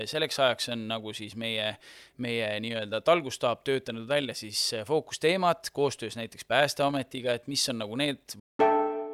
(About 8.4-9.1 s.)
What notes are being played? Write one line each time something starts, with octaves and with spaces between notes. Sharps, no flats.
D4 A4 E5 G5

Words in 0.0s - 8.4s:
selleks ajaks on nagu siis meie, meie nii-öelda talgustaap töötanud välja siis fookusteemad koostöös näiteks Päästeametiga, et mis on nagu need